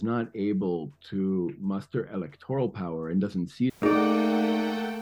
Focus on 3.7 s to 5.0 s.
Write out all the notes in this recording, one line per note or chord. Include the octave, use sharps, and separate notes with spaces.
A3 A#3 D#4 G#4 A4 D5 F#5 G5